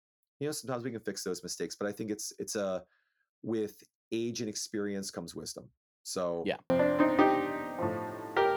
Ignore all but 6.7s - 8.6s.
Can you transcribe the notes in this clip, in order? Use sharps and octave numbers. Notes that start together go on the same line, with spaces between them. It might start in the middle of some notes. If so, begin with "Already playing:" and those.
Already playing: F2 C3 F3 C4
D4
C4 D#4
D#4 G4
A2 F3
G4 A#4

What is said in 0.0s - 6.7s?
you know sometimes we can fix those mistakes but i think it's it's a with age and experience comes wisdom so Yeah.